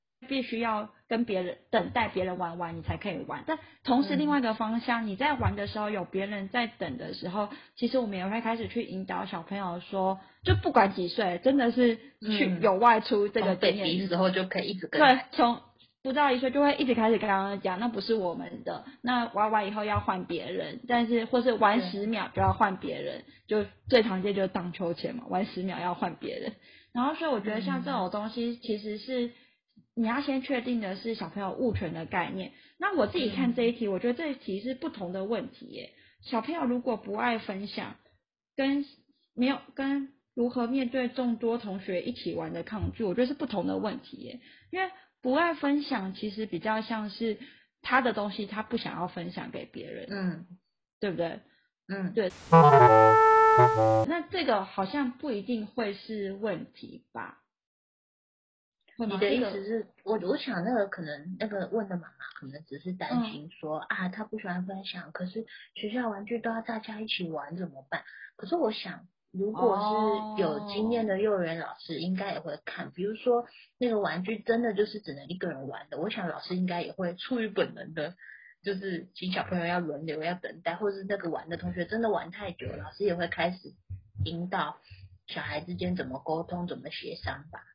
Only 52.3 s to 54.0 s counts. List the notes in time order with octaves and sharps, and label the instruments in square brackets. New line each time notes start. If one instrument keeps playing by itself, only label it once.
[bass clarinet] E3 [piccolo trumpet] A4
[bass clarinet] D3
C#3
B2
A2
B2
A2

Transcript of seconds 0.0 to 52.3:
必须要跟别人等待别人玩完，你才可以玩。但同时另外一个方向，嗯、你在玩的时候有别人在等的时候，其实我们也会开始去引导小朋友说，就不管几岁，真的是去有外出这个经验的时候就可以一直跟对从。不到一岁就会一直开始跟他讲，那不是我们的，那玩完以后要换别人，但是或是玩十秒就要换别人，就最常见就是荡秋千嘛，玩十秒要换别人。然后所以我觉得像这种东西，其实是你要先确定的是小朋友物权的概念。那我自己看这一题，我觉得这一题是不同的问题耶。小朋友如果不爱分享，跟没有跟如何面对众多同学一起玩的抗拒，我觉得是不同的问题耶，因为。不爱分享，其实比较像是他的东西，他不想要分享给别人，嗯，对不对？嗯，对。